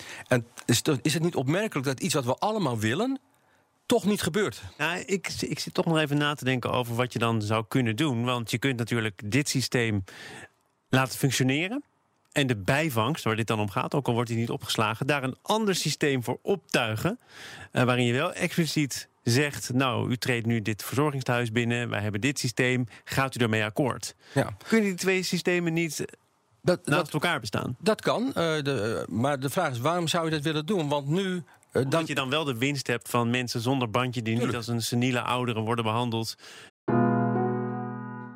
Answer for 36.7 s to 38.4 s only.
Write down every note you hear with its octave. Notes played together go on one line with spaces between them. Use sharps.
B2 G#3 F4
F#4